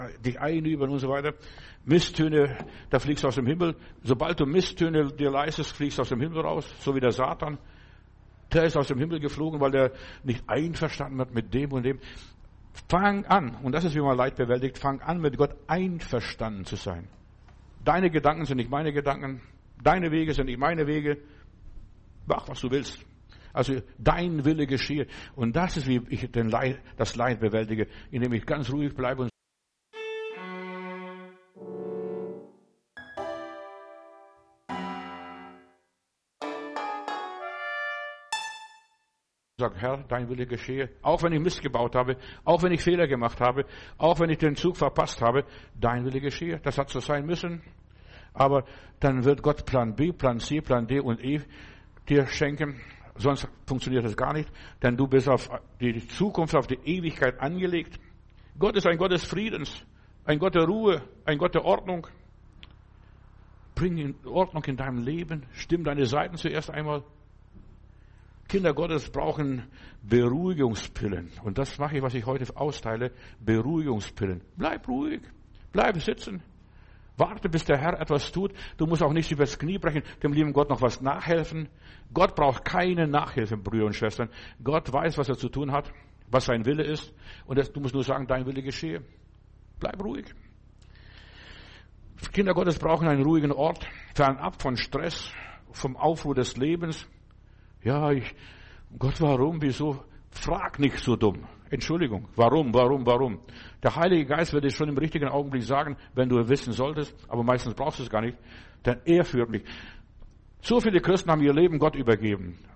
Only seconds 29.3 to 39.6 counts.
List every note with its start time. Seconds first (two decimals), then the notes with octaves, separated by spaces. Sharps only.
29.94 A4
30.34 F#3
31.56 A#2 D3 F#3 G3 A4
32.97 G#6
33.17 E4 G4 D5
34.69 F2 F#3 F#4 G5 B5
36.42 D3 E4 D5
36.76 D4 G#4
37.08 F#4 G#4
37.41 D5 F5
38.32 A5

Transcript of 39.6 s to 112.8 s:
sage, Herr, dein Wille geschehe. Auch wenn ich Mist gebaut habe, auch wenn ich Fehler gemacht habe, auch wenn ich den Zug verpasst habe, dein Wille geschehe. Das hat so sein müssen. Aber dann wird Gott Plan B, Plan C, Plan D und E dir schenken. Sonst funktioniert das gar nicht, denn du bist auf die Zukunft, auf die Ewigkeit angelegt. Gott ist ein Gott des Friedens, ein Gott der Ruhe, ein Gott der Ordnung. Bring Ordnung in deinem Leben, stimm deine Seiten zuerst einmal. Kinder Gottes brauchen Beruhigungspillen. Und das mache ich, was ich heute austeile. Beruhigungspillen. Bleib ruhig. Bleib sitzen. Warte, bis der Herr etwas tut. Du musst auch nicht übers Knie brechen, dem lieben Gott noch was nachhelfen. Gott braucht keine Nachhilfe, Brüder und Schwestern. Gott weiß, was er zu tun hat, was sein Wille ist. Und du musst nur sagen, dein Wille geschehe. Bleib ruhig. Kinder Gottes brauchen einen ruhigen Ort, fernab von Stress, vom Aufruhr des Lebens. Ja, ich, Gott, warum, wieso? Frag nicht so dumm. Entschuldigung. Warum, warum, warum? Der Heilige Geist wird es schon im richtigen Augenblick sagen, wenn du wissen solltest, aber meistens brauchst du es gar nicht, denn er führt mich. So viele Christen haben ihr Leben Gott übergeben,